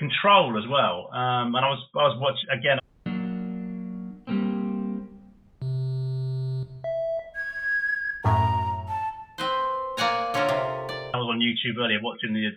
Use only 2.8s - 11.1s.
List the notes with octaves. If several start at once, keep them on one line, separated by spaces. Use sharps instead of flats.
F#3 A#3 D4
G3 A#3 C4
C3
E5
G#6
F#2 A2 A#5
A5
C4 B4 C5
A#3 D5 F#5 G#5 A#5
D3 C#4 F4 A4 A#4
C3
D5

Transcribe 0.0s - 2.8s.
control as well. Um, and I was I was watching again.